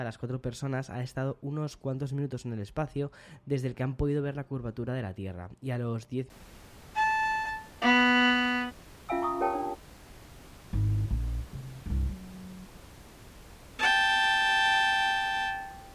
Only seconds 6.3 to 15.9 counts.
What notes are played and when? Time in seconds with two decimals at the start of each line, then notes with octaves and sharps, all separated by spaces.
6.96 A5
7.82 B3
9.09 C#4 F4 E5 F5 G#5 E6
9.22 A#5 C#6 D#6
9.40 G4 A#4 C#5 G5 A5
9.54 D4 C#5
10.73 G#1 E4
11.11 A#1
11.53 C3
11.86 C2 G2
12.09 F#3
13.79 G5 A5